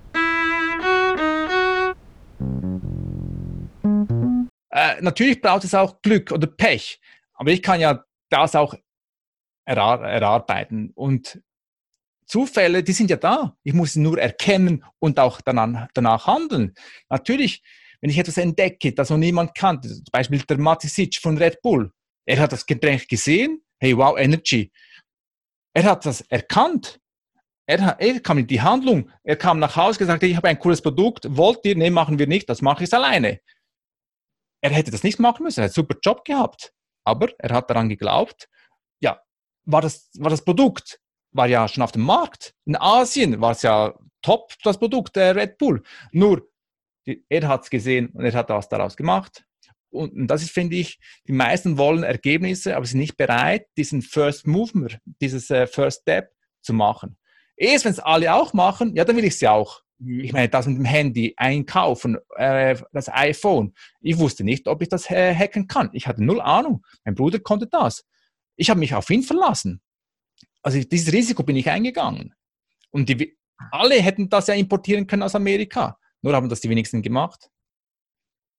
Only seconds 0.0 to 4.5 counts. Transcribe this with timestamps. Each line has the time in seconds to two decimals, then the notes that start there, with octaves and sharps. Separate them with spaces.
0.15 E4
0.82 F#4
1.18 D#4
1.49 F#4
2.40 C2
2.63 F#2
2.83 F1
3.84 G#3
4.09 A#2
4.22 B3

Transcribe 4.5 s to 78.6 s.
Äh, natürlich braucht es auch Glück oder Pech. Aber ich kann ja das auch erar erarbeiten. Und Zufälle, die sind ja da. Ich muss sie nur erkennen und auch danach, danach handeln. Natürlich, wenn ich etwas entdecke, das noch niemand kannte, zum Beispiel der Matisic von Red Bull, er hat das Getränk gesehen, hey, wow, Energy. Er hat das erkannt. Er, er kam in die Handlung. Er kam nach Hause gesagt, ich habe ein cooles Produkt, wollt ihr? Nee, machen wir nicht, das mache ich alleine. Er hätte das nicht machen müssen, er hat einen super Job gehabt. Aber er hat daran geglaubt, ja, war das, war das Produkt war ja schon auf dem Markt. In Asien war es ja top, das Produkt der Red Bull. Nur, die, er hat es gesehen und er hat was daraus gemacht. Und, und das ist, finde ich, die meisten wollen Ergebnisse, aber sind nicht bereit, diesen First Movement, dieses äh, First Step zu machen. Erst wenn es alle auch machen, ja, dann will ich es ja auch. Mhm. Ich meine, das mit dem Handy einkaufen, äh, das iPhone. Ich wusste nicht, ob ich das äh, hacken kann. Ich hatte null Ahnung. Mein Bruder konnte das. Ich habe mich auf ihn verlassen. Also dieses Risiko bin ich eingegangen. Und die, alle hätten das ja importieren können aus Amerika. Nur haben das die wenigsten gemacht.